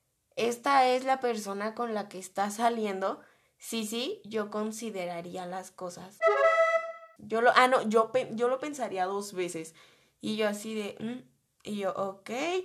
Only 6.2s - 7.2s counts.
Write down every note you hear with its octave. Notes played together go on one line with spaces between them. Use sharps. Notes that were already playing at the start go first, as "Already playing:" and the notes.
E5
G#4
C#5
E5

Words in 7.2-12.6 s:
Yo lo, ah, no, yo, yo lo pensaría dos veces. Y yo así de, mm", y yo, ok.